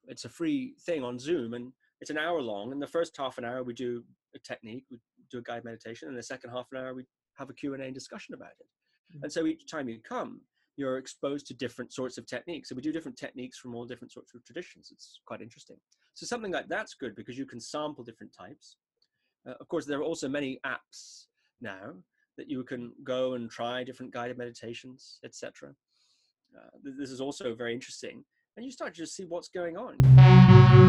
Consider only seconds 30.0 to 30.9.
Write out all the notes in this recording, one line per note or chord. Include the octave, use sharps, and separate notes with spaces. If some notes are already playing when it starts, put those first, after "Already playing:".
Already playing: C2 C3
F#3
A2 F#3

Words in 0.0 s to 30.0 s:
It's a free thing on Zoom, and it's an hour long. And the first half an hour we do a technique, we do a guided meditation, and the second half an hour we have a Q and A discussion about it. Mm-hmm. And so each time you come, you're exposed to different sorts of techniques. So we do different techniques from all different sorts of traditions. It's quite interesting. So something like that's good because you can sample different types. Uh, of course, there are also many apps now that you can go and try different guided meditations, etc. Uh, this is also very interesting, and you start to just see what's going on.